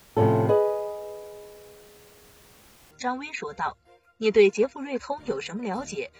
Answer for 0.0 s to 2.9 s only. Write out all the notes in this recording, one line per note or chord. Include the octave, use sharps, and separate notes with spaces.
A2 C3 D#3 F3 C#4 A4
G#4 B4 D#5